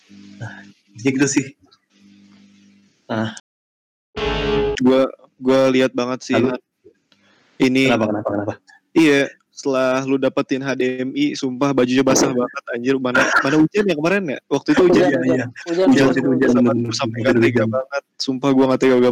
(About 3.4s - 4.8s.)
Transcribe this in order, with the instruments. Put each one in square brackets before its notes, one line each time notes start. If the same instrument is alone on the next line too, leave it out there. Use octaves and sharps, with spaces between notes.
[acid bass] G#1 [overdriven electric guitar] D3 A3 [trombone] G#4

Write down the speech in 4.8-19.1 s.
Gue gue lihat banget sih Kenapa? ini kenapa kenapa kenapa iya setelah lu dapetin HDMI sumpah bajunya basah banget anjir mana mana hujan ya kemarin ya waktu itu hujan ya iya. Hujan, Hujan, hujan. hujan, hujan, bener. sampai gak tega banget sumpah gua gak tega